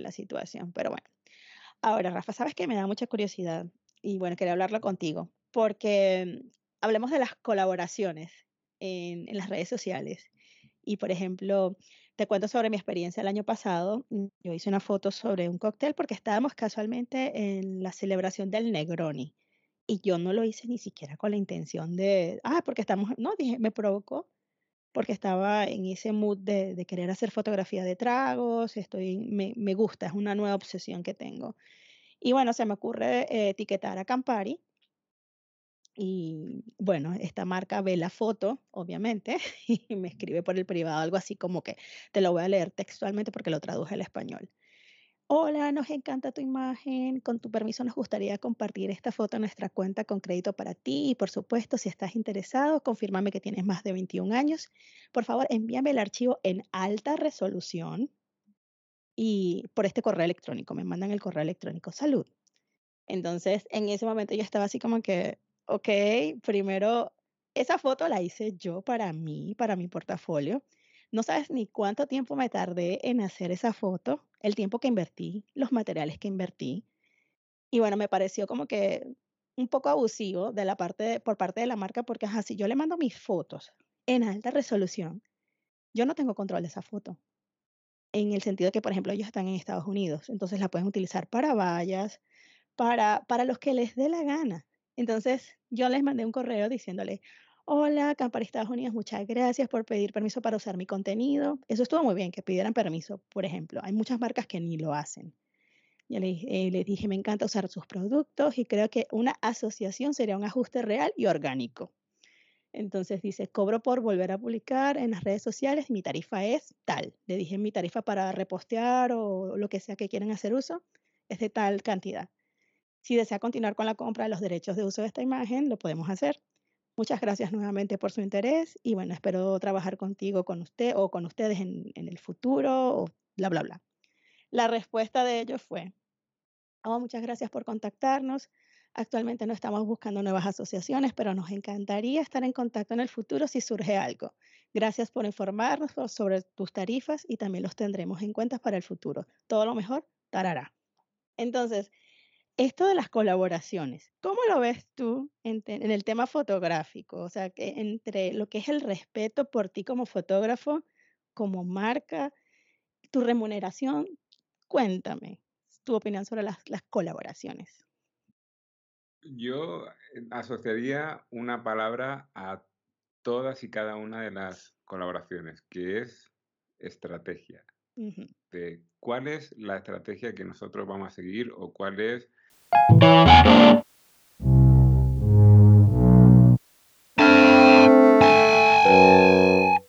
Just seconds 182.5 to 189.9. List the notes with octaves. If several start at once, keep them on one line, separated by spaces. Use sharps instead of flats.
F5 G#5
A2 C3 E3
E3 C#5
E2 C#3 F#5 G#5
G#2 A#3 D4 C5
D5
C2
G#2
B1
A3 C4 D4 G5 A5 F6
G#5 A5
F#2 B4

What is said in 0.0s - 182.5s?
la situación. Pero bueno, ahora Rafa, sabes que me da mucha curiosidad y bueno, quería hablarlo contigo porque mm, hablemos de las colaboraciones en, en las redes sociales. Y por ejemplo, te cuento sobre mi experiencia el año pasado. Yo hice una foto sobre un cóctel porque estábamos casualmente en la celebración del Negroni. Y yo no lo hice ni siquiera con la intención de, ah, porque estamos, no, dije, me provocó porque estaba en ese mood de, de querer hacer fotografía de tragos, estoy, me, me, gusta, es una nueva obsesión que tengo. Y bueno, se me ocurre eh, etiquetar a Campari y bueno, esta marca ve la foto, obviamente, y me escribe por el privado algo así como que te lo voy a leer textualmente porque lo traduje al español. Hola, nos encanta tu imagen. Con tu permiso nos gustaría compartir esta foto en nuestra cuenta con crédito para ti y por supuesto, si estás interesado, confírmame que tienes más de 21 años. Por favor, envíame el archivo en alta resolución y por este correo electrónico, me mandan el correo electrónico. Salud. Entonces, en ese momento yo estaba así como que, ok, primero, esa foto la hice yo para mí, para mi portafolio. No sabes ni cuánto tiempo me tardé en hacer esa foto, el tiempo que invertí, los materiales que invertí. Y bueno, me pareció como que un poco abusivo de la parte por parte de la marca porque ajá, si yo le mando mis fotos en alta resolución, yo no tengo control de esa foto. En el sentido que, por ejemplo, ellos están en Estados Unidos, entonces la pueden utilizar para vallas, para, para los que les dé la gana. Entonces yo les mandé un correo diciéndole, hola, Campari Estados Unidos, muchas gracias por pedir permiso para usar mi contenido. Eso estuvo muy bien, que pidieran permiso, por ejemplo. Hay muchas marcas que ni lo hacen. Ya le, eh, le dije, me encanta usar sus productos y creo que una asociación sería un ajuste real y orgánico. Entonces dice, cobro por volver a publicar en las redes sociales, mi tarifa es tal. Le dije, mi tarifa para repostear o lo que sea que quieran hacer uso es de tal cantidad. Si desea continuar con la compra de los derechos de uso de esta imagen, lo podemos hacer. Muchas gracias nuevamente por su interés y bueno, espero trabajar contigo, con usted o con ustedes en, el futuro o bla, bla, bla. La respuesta de ellos fue, oh, muchas gracias por contactarnos. Actualmente no estamos buscando nuevas asociaciones, pero nos encantaría estar en contacto en el futuro si surge algo. Gracias por informarnos sobre tus tarifas y también los tendremos en cuenta para el futuro. Todo lo mejor, tarará. Entonces, esto de las colaboraciones, ¿cómo lo ves tú en, en, el tema fotográfico? O sea, que entre lo que es el respeto por ti como fotógrafo, como marca, tu remuneración, cuéntame tu opinión sobre las, las colaboraciones. Yo eh, asociaría una palabra a todas y cada una de las colaboraciones, que es estrategia. De cuál es la estrategia que nosotros vamos a seguir o cuál es